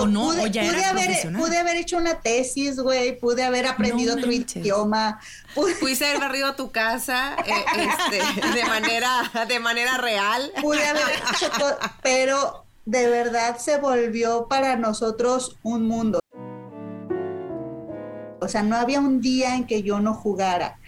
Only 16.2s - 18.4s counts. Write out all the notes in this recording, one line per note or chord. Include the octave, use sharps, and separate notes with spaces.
B2 G3 B3 D#4
A2 F#3 A3 D4
G2 E3 A3 C#4 F4 F#4
D2 C3 D#3 E4
A2 F3 G#3 B3 D#4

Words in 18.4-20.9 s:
O sea, no había un día en que yo no jugara.